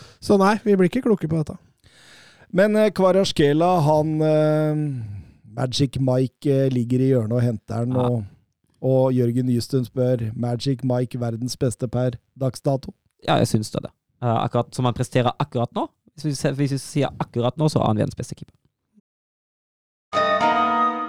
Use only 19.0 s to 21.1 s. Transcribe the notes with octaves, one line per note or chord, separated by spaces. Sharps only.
G2 A3 D#5 D#6
A#3 B3 D#4 A#5
D#6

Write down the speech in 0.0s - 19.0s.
Så nei, vi blir ikke kloke på dette. Men eh, Kvarasjkela, han eh, Magic Mike eh, ligger i hjørnet og henter den, Ja. og, og Jørgen Nystuen spør Magic Mike verdens beste per dags dato. Ja, jeg syns det. det. Eh, akkurat som han presterer akkurat nå. Hvis vi, hvis vi sier akkurat nå, så er han verdens beste keeper.